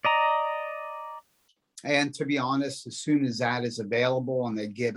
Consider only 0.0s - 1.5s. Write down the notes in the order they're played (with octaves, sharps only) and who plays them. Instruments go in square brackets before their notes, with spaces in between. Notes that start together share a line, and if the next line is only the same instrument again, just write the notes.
[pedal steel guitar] D5 D#5 A#5